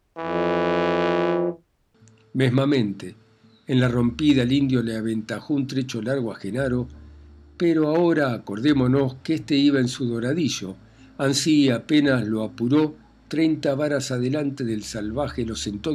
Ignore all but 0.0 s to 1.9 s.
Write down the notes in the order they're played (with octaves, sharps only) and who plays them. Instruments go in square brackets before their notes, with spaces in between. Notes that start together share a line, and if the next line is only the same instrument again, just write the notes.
[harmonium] F2 [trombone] E3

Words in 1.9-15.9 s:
Mesmamente, en la rompida el indio le aventajó un trecho largo a Genaro, pero ahora acordémonos que éste iba en su doradillo, ansí apenas lo apuró, treinta varas adelante del salvaje lo sentó